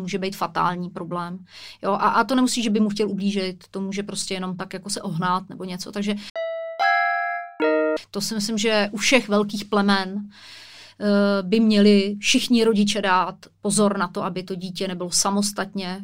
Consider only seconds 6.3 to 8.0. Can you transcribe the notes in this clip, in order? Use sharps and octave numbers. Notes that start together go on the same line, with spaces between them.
E5
F5 G5 E6 G#6
D#4 A#4 D#5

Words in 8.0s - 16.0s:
to si myslím, že u všech velkých plemen uh, by měli všichni rodiče dát pozor na to, aby to dítě nebylo samostatně